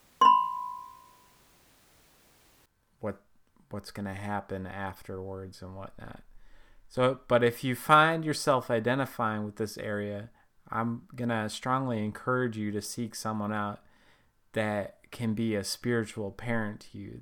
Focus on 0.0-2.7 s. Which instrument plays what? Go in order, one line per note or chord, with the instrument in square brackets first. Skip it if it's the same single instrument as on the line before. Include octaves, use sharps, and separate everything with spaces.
[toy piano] B5 C6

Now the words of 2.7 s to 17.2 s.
what what's going to happen afterwards and whatnot. So, but if you find yourself identifying with this area, I'm going to strongly encourage you to seek someone out that can be a spiritual parent to you.